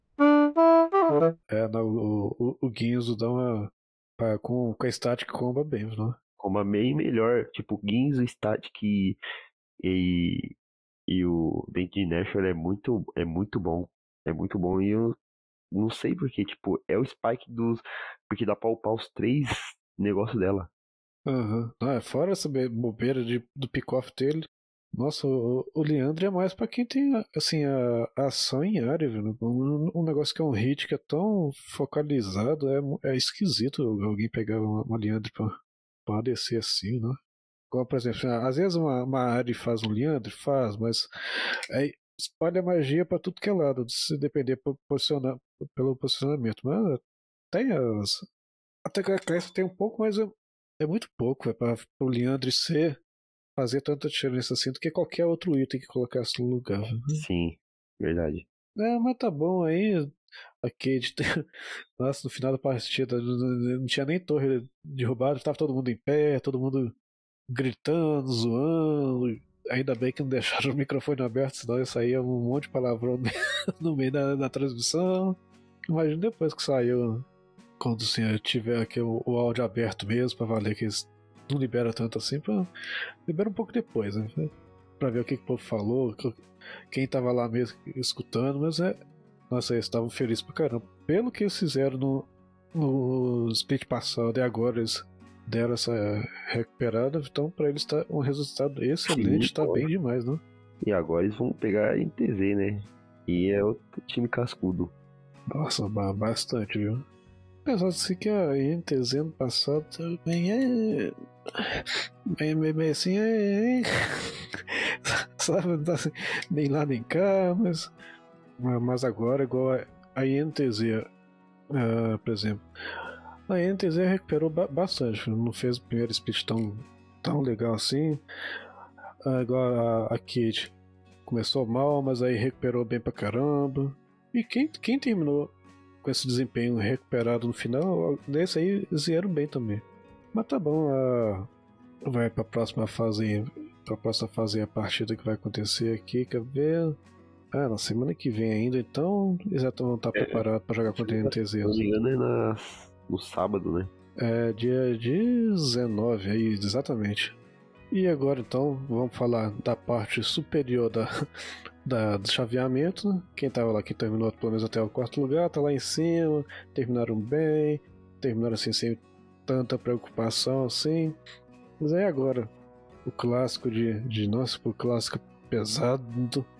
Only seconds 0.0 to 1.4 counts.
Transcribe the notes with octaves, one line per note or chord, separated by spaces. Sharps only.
D4
E4
G4
E4
D3
E3